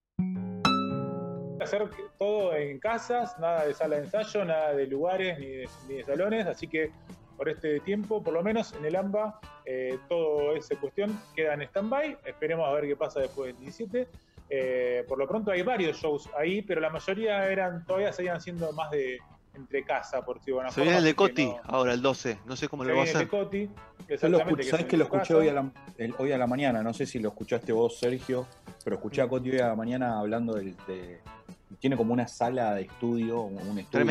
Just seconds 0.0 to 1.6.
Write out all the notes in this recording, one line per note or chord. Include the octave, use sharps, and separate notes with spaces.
F#3 C#7 D7
G#2 C4
G3 C4 F4 C#5 E6
A#2 C#3 F3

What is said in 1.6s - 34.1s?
a hacer todo en casas, nada de sala de ensayo, nada de lugares ni de, salones, así que por este tiempo, por lo menos en el AMBA, eh, todo esa cuestión queda en stand-by. Esperemos a ver qué pasa después del 17. Eh, por lo pronto hay varios shows ahí, pero la mayoría eran todavía seguían siendo más de entre casa, por si Se viene el de Coti ahora, el 12. No sé cómo lo va a hacer. El de Coti, ¿Sabes que, lo escuché hoy a, la, hoy a la mañana? No sé si lo escuchaste vos, Sergio, pero escuché a Coti hoy a la mañana hablando del, de. Tiene como una sala de estudio, un estudio,